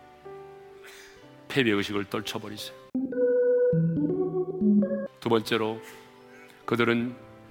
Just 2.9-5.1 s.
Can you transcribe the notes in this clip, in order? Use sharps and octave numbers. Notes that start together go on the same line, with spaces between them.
C4
B4
E3
D4
F#4
G#3
C#5